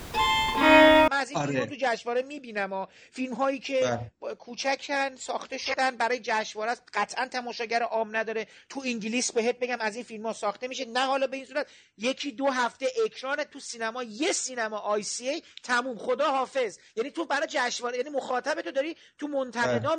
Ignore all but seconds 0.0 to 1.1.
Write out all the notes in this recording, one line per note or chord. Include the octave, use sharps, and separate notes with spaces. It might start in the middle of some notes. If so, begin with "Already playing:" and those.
A5 C6
C#4 D#4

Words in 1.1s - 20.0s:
من از این آره. فیلم تو جشنواره می‌بینم و فیلم هایی که بله. کوچکن ساخته شدن برای جشنواره است. قطعا تماشاگر عام نداره. تو انگلیس بهت بگم از این فیلم ها ساخته میشه. نه حالا به این صورت یکی دو هفته اکران تو سینما یه سینما آی سی ای تموم. خدا حافظ. یعنی تو برای جشنواره یعنی مخاطب تو داری تو منتقدا بله.